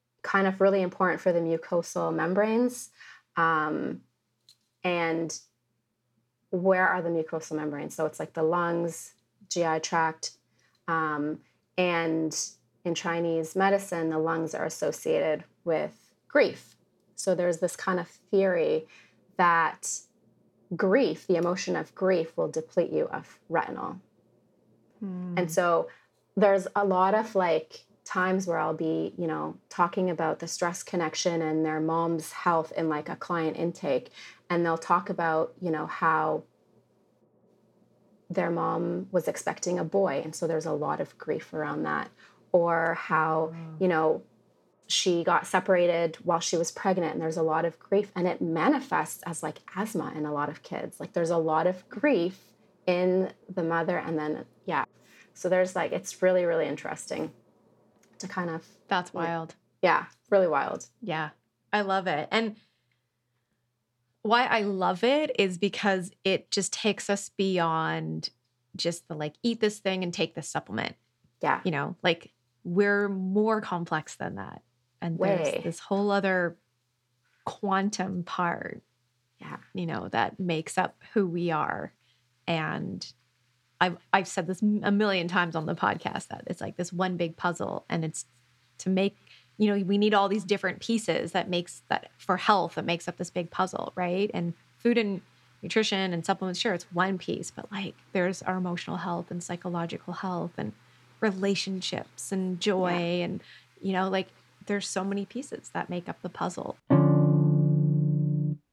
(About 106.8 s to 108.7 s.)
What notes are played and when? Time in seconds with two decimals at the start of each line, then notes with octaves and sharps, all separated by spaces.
106.90 D3 F3 C#4 D4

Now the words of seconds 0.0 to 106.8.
kind of really important for the mucosal membranes. Um, and where are the mucosal membranes? So it's like the lungs, GI tract, um, and in Chinese medicine, the lungs are associated with grief. So there's this kind of theory that grief, the emotion of grief, will deplete you of retinol. Mm. And so there's a lot of like times where I'll be, you know, talking about the stress connection and their mom's health in like a client intake. And they'll talk about, you know, how their mom was expecting a boy. And so there's a lot of grief around that. Or how, you know, she got separated while she was pregnant and there's a lot of grief and it manifests as like asthma in a lot of kids. Like there's a lot of grief in the mother and then yeah. So there's like it's really really interesting to kind of That's wild. Yeah, really wild. Yeah. I love it. And why I love it is because it just takes us beyond just the like eat this thing and take this supplement. Yeah. You know, like we're more complex than that. And Way. there's this whole other quantum part. Yeah. You know, that makes up who we are. And I've I've said this a million times on the podcast that it's like this one big puzzle and it's to make you know, we need all these different pieces that makes that for health that makes up this big puzzle, right? And food and nutrition and supplements, sure, it's one piece, but like there's our emotional health and psychological health and relationships and joy yeah. and you know, like there's so many pieces that make up the puzzle.